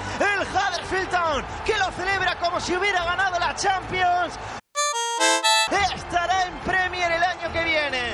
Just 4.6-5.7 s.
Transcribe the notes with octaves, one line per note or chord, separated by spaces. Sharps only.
D5
A#4
E4 A4 C5
E5 A5